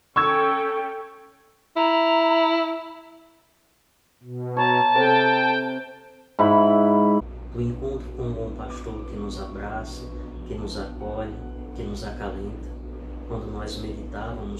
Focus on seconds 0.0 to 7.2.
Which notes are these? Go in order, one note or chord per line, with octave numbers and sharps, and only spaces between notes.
C#4 A4 G5 C#6 E6 G#6
E4 A#5
B2
C#5 A5 A#5
C3 A4 G5
G#2 E4 B5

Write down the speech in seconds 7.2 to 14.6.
do encontro com um bom pastor que nos abraça, que nos acolhe, que nos acalenta. Quando nós meditávamos